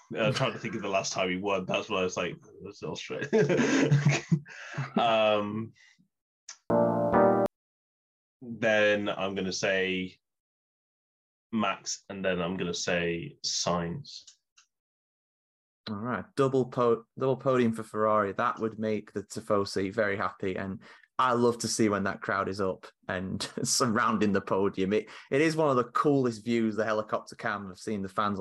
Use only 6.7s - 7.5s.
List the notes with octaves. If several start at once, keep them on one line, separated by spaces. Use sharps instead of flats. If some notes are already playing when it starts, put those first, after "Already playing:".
Already playing: A#2 F3 A3 D4
A#2 G3 B3 D#4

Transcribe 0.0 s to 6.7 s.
Uh, trying to think of the last time he won. That's what I was like. Was Australia? um,